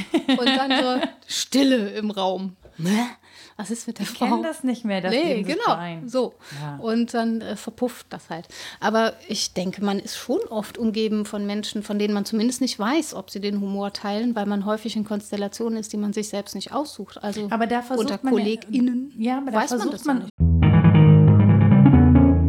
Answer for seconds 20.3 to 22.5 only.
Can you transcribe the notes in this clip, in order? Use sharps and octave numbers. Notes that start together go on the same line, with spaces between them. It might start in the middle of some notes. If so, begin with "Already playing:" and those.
E2
G#2 D#3
E3
G#2 E3
D#3
G#2
G#2
G3
C#3 E3
E3
C#3 G3
C#4
E2 B3
E2 C#4